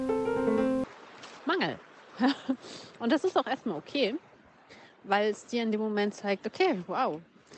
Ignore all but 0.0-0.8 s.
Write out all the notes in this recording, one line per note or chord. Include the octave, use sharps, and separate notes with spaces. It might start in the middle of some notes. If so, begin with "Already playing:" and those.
Already playing: C4
A4
A#4
C4
A3
C4